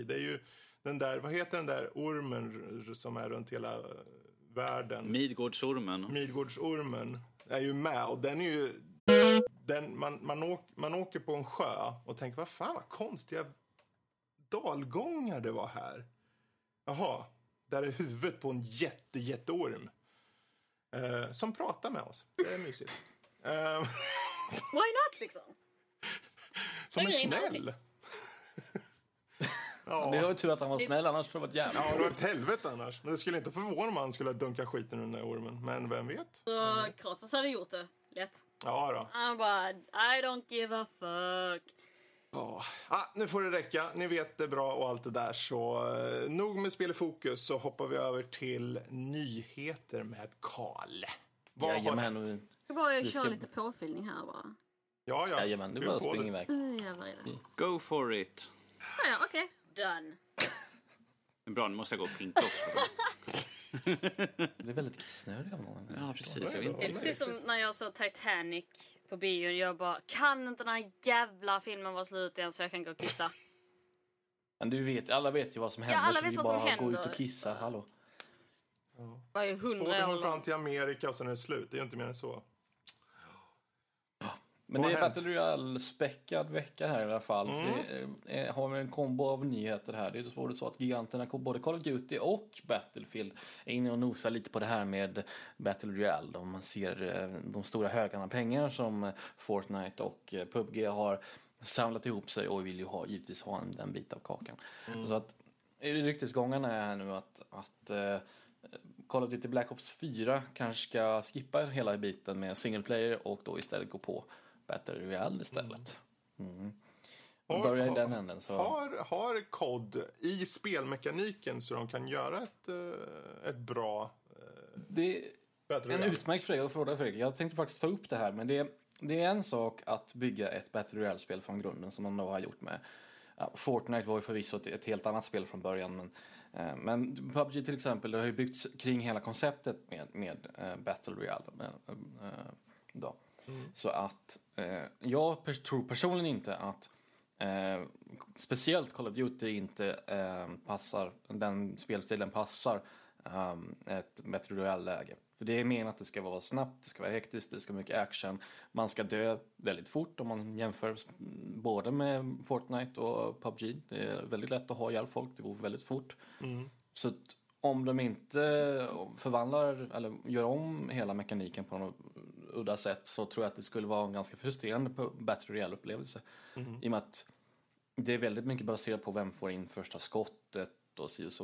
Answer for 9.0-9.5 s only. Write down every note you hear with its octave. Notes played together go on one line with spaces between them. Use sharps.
G#3 B4
A3